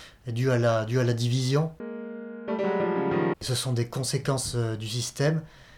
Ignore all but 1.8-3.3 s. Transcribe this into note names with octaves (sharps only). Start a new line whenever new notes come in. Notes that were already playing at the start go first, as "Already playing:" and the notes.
Already playing: G#3 A#3
G3 A3
G3
F#3 G#3
F3 G3
C#3
D#3 F3